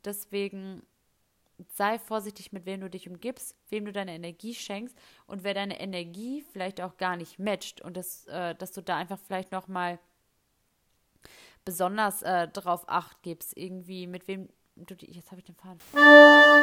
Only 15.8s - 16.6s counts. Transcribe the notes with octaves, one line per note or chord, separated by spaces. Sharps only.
D4 D5